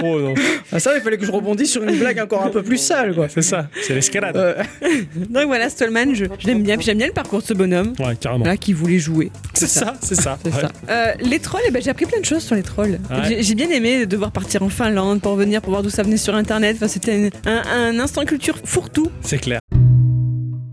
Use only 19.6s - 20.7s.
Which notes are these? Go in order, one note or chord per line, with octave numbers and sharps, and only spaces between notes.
B2 D#4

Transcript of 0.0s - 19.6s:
trop, non. Ah, ça, il fallait que je rebondisse sur une blague encore un peu plus sale, quoi. C'est ça, c'est l'escalade. Euh, Donc voilà, Stallman, je, je l'aime bien. Puis j'aime bien le parcours de ce bonhomme. Ouais, carrément. Là, qui voulait jouer. C'est ça, c'est ça. C'est Ouais. ça. Euh, les trolls, eh ben, j'ai appris plein de choses sur les trolls. Ouais. J'ai- bien aimé devoir partir en Finlande pour venir, pour voir d'où ça venait sur Internet. Enfin, c'était un, instant culture fourre-tout C'est clair.